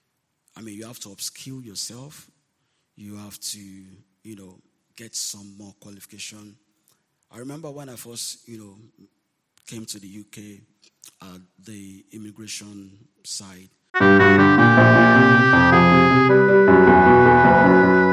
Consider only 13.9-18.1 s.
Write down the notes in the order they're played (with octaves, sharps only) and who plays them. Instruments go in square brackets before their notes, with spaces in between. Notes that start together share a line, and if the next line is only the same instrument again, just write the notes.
[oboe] F#4
[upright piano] G2 [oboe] G4
[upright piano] G2 [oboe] F#4
[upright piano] D3 [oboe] G4
[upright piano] A#2 [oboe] G4
[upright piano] A#1
A#2
C3
C3
F2
[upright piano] F3 [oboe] G#4
[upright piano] C3
C3
[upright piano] G3 [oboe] B4
[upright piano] G3
F#2
E2
B2
E2
F#1
F#2
F#2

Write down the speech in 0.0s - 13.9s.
I mean, you have to upskill yourself. You have to, you know, get some more qualification. I remember when I first, you know, came to the UK at the immigration side.